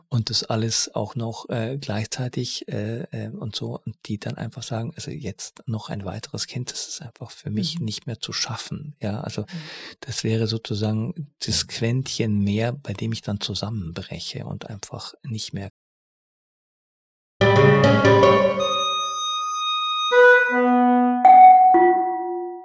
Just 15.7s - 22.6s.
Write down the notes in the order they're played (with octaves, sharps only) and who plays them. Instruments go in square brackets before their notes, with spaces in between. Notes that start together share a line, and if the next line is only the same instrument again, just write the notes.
[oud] G3
C#3
C#4
G3
C#5
[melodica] D#6
B4
[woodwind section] B3
[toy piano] F#5
F4